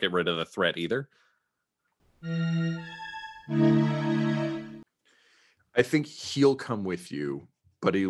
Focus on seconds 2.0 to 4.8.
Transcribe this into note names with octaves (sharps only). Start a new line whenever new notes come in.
E3 F6 A#6
A5 G#6
D3 A3 E4 D#5 A#5 G#6